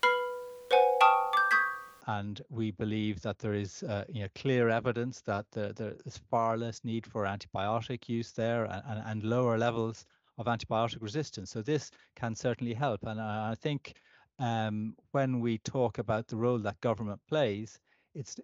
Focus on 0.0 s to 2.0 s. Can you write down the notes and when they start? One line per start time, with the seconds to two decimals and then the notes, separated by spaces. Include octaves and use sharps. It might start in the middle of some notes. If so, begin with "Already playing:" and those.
0.03 B4 B5 F6 C7
0.71 B4 C5 F#5 G#5
1.01 G5 A5 C#6 D#6 F6
1.33 D6 G6
1.51 C#6 D#6 G6 G#6 B6